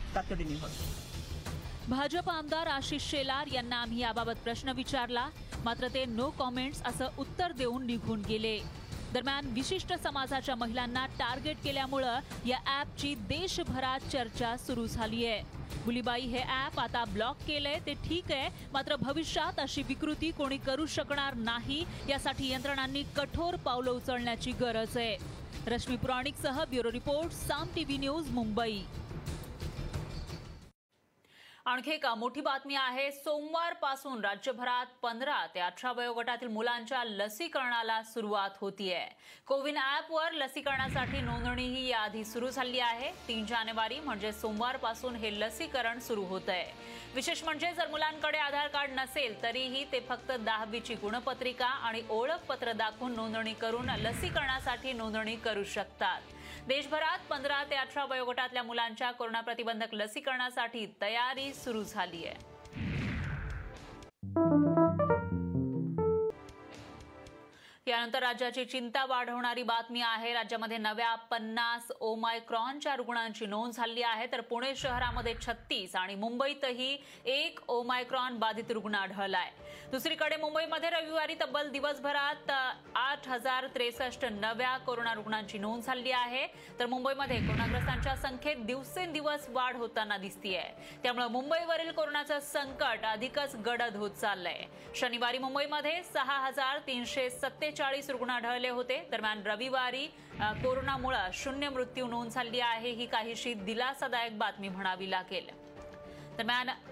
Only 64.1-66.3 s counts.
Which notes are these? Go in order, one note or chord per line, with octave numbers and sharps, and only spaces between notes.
G2
E4
E3
D4
E3 E4
E4
G2
D5
F2 A#4
F2
C3
E3
F2 A4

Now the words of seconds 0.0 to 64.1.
तातडीने व्हावी. भाजप आमदार आशिष शेलार यांना आम्ही याबाबत प्रश्न विचारला. मात्र ते नो कॉमेंट्स असं उत्तर देऊन निघून गेले. दरम्यान विशिष्ट समाजाच्या महिलांना टार्गेट केल्यामुळं या ॲपची देशभरात चर्चा सुरू झाली आहे गुलीबाई हे ॲप आता ब्लॉक केलंय ते ठीक आहे मात्र भविष्यात अशी विकृती कोणी करू शकणार नाही यासाठी यंत्रणांनी कठोर पावलं उचलण्याची गरज आहे. Rashmi पुराणिकसह bureau report Saam TV news Mumbai. आणखी एक मोठी बातमी आहे सोमवारपासून राज्यभरात पंधरा ते अठरा वयोगटातील मुलांच्या लसीकरणाला सुरुवात होतीये. कोविन ॲपवर लसीकरणासाठी नोंदणीही याआधी सुरू झाली आहे. तीन जानेवारी म्हणजे सोमवारपासून हे लसीकरण सुरू होत आहे विशेष म्हणजे जर मुलांकडे आधार कार्ड नसेल तरीही ते फक्त दहावीची गुणपत्रिका आणि ओळखपत्र दाखवून नोंदणी करून लसीकरणासाठी नोंदणी करू शकतात. देशभरात पंधरा ते अठरा वयोगटातल्या मुलांच्या कोरोना प्रतिबंधक लसीकरणासाठी तयारी सुरू झाली आहे.